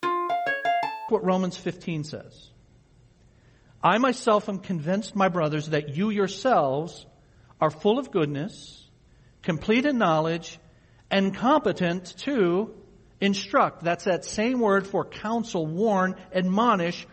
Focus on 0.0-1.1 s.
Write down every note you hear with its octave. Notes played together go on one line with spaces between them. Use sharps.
F4
F5
C#5
F5
A5